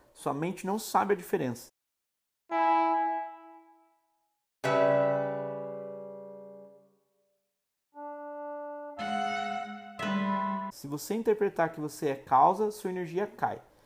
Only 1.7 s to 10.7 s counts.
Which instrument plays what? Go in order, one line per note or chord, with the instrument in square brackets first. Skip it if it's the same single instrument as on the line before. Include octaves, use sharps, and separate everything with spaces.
[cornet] E4 [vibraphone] G#5
[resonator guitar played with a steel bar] C#3 G3 B4 E5
[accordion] D4
[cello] G#3 F#5 [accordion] F5 E6
[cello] G3 [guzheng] B4 E5 [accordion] C6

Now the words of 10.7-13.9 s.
Se você interpretar que você é causa, sua energia cai.